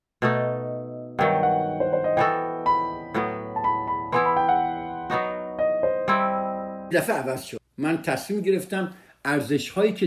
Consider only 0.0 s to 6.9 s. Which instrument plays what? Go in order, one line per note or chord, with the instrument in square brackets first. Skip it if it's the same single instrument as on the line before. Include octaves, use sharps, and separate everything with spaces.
[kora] B2 A3 D#4
[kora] G2 D#3 F#3 [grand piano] G5
[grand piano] F#5
C5
C5
D#5
[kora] E3 B3 F#4 A4 [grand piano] G5
[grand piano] B5
[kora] A2 F#3 B3
[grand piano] A5
B5
B5
[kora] E3 B3 E4 [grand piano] C6
[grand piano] B5
G5
F#5
[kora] F#3 B3 D#4 F#4
[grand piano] D#5
C5
[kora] G3 C4 E4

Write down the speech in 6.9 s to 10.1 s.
دفعه عوض شد. من تصمیم گرفتم ارزش هایی که